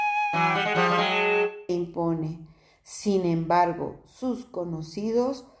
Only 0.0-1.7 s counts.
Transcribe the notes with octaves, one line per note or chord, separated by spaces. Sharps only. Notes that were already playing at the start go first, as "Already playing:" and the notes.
Already playing: G#5
E3 F#3
G5
G3 F#5
G#3
F3 G3
F5
G3
F#3 G#3
A5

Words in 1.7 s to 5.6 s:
impone. Sin embargo, sus conocidos